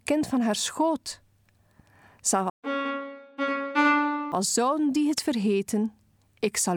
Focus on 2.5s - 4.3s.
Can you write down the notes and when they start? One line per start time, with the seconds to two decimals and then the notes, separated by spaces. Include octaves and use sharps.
2.65 C#4
3.38 C#4
3.75 D4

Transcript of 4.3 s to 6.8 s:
al zouden die het vergeten, ik zal